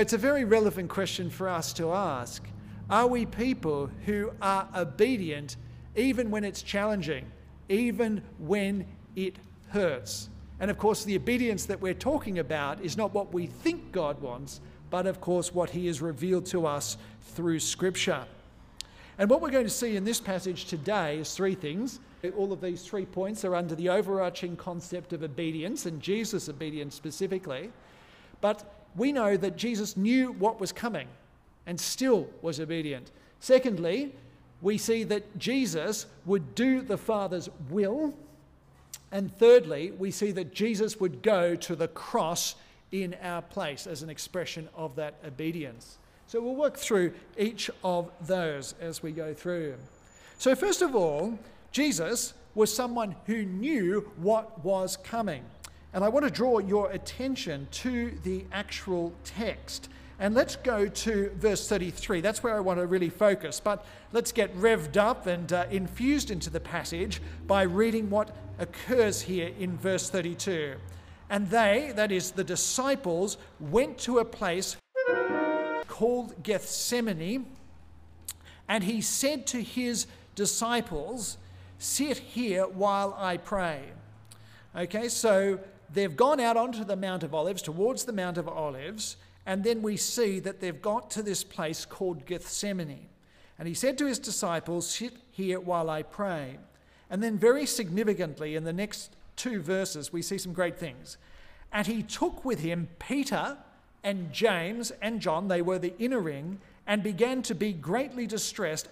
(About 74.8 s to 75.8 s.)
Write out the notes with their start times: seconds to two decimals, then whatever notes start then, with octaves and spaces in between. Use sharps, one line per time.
74.95 C5
75.04 F4 B4
75.13 F#4 A#4
75.29 D4
75.34 D#4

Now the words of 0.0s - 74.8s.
it's a very relevant question for us to ask. Are we people who are obedient even when it's challenging, even when it hurts? And of course, the obedience that we're talking about is not what we think God wants, but of course, what He has revealed to us through Scripture. And what we're going to see in this passage today is three things. All of these three points are under the overarching concept of obedience, and Jesus' obedience specifically. But we know that Jesus knew what was coming and still was obedient. Secondly, we see that Jesus would do the Father's will. And thirdly, we see that Jesus would go to the cross in our place as an expression of that obedience. So we'll work through each of those as we go through. So, first of all, Jesus was someone who knew what was coming. And I want to draw your attention to the actual text. And let's go to verse 33. That's where I want to really focus. But let's get revved up and uh, infused into the passage by reading what occurs here in verse 32. And they, that is the disciples, went to a place